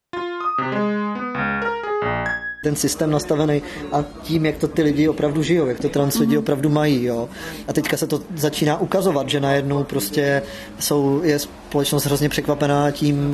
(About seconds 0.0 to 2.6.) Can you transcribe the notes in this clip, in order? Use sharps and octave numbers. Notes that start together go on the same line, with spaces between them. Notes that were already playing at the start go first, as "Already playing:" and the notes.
F4
D#6
C3
G#3
B3
C#2
A#4
G#4
A#1
G#6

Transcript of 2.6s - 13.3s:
ten systém nastavený a tím, jak to ty lidi opravdu žijou, jak to trans lidi mhm. opravdu mají. Jo. A teďka se to začíná ukazovat, že najednou prostě jsou, je společnost hrozně překvapená tím